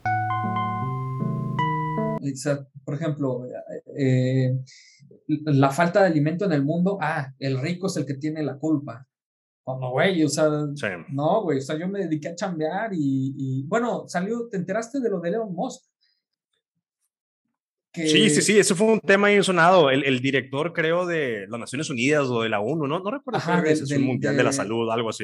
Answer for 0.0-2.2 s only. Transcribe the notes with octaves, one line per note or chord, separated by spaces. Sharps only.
A2 F#5
C6
F#3 A3
C6
C3
D#3 F#3 A3
D#3 B5
A3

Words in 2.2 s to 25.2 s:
O sea, por ejemplo, eh, la falta de alimento en el mundo, ah, el rico es el que tiene la culpa. Cuando, güey, o sea, no, güey, o sea, yo me dediqué a chambear y, y, bueno, salió, ¿te enteraste de lo de Elon Musk? Sí, sí, sí, eso fue un tema ahí sonado. El, el, director, creo, de las Naciones Unidas o de la ONU, no, no recuerdo si es el Mundial de, la Salud, algo así.